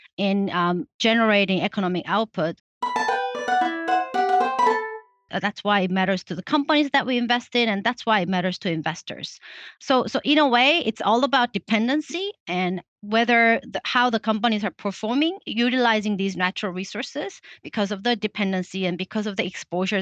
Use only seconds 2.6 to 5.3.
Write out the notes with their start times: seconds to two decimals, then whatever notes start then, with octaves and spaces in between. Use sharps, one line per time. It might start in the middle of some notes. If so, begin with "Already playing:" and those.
2.82 B5
2.96 A5
3.08 B4 G5
3.35 D5
3.48 F#5
3.61 E4
3.88 C5 F#5
4.14 G4 F#5
4.29 F#5
4.40 C5 G5
4.59 B5
4.66 A4 A5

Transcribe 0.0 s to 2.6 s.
in um, generating economic output.